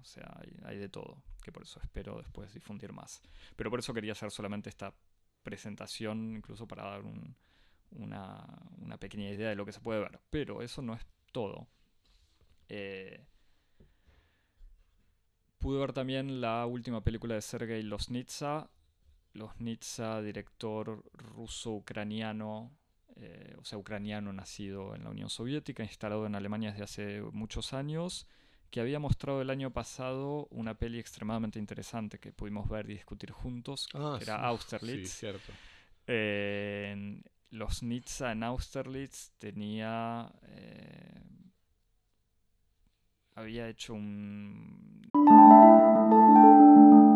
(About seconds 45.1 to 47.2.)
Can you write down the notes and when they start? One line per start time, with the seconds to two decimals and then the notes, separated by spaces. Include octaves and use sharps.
45.14 D4 B5
45.27 A3 A5
45.38 G5
45.47 A3 E5
45.62 E4 E5
45.79 A3
45.95 A3
46.11 A4 A5
46.28 D4
46.36 G5
46.44 A4
46.60 D4
46.76 A3
46.92 A3